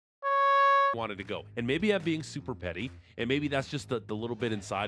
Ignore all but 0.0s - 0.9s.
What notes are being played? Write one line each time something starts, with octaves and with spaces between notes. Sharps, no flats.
C#5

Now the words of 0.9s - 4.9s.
wanted to go. And maybe I'm being super petty, and maybe that's just the, the little bit inside